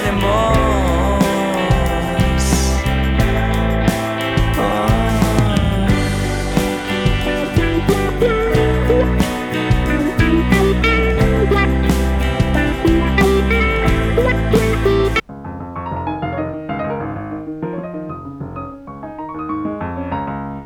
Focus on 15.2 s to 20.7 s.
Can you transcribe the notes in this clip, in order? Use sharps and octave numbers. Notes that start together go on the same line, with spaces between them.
C#2
F2
F2
F2 C#6
A#5
F1
A#5
D#3 G#5
F1 F5
C#5
D#3 D#5
D#3
C#2 F5
D#5
C#2
A#4
G#1
G#1
D#3
D#3
F3 A#4
C#5
F3
D#5
D#3 D#5
F1 D#6
C#3
F1
C#4 D#6
C#4
C#2 C#6
D#4 G#5
D#3 A#5
C#6
D#2 D#6
G#2 C#6
G#3
F2
C#4
C#2 A#5
C#2 A#5